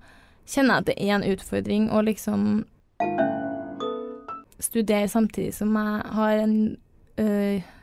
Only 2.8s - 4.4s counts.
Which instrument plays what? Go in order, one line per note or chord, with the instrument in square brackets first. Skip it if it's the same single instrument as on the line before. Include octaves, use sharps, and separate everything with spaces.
[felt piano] G#2 D#3 F4 [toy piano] F5 A5
[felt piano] G1 A2 F#6 [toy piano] C#4 D4 E5
[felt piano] B3 A4 [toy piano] D#6
[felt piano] E6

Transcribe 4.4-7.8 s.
studere samtidig som jeg har en ø,